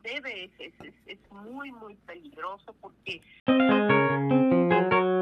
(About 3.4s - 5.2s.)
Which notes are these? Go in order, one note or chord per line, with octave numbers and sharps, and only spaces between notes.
C4 D#5
F5
G#3 C5 D#5
C#3 A#4 C#5
C#3
C4
F3
F#3 G#4 C5
F#3 A#4 C#5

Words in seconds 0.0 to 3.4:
debe, es, es, muy, muy peligroso porque